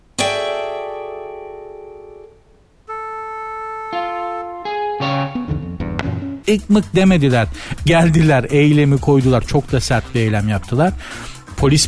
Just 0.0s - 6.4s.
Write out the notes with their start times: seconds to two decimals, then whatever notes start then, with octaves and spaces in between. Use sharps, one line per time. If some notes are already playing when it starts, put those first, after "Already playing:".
0.18 F#4 G#4 A4 D5 E5 G5
2.88 A4
3.93 F4
4.65 G#4
5.00 C#3 G4 C#5
5.35 B3
5.48 C2 F2 D3 D#3
5.62 F2
5.80 F#1 E2 G2
6.03 F#2 A#2 E3 C#4
6.22 C#4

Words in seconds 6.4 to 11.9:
ekmık demediler geldiler eylemi koydular çok da sert bir eylem yaptılar polis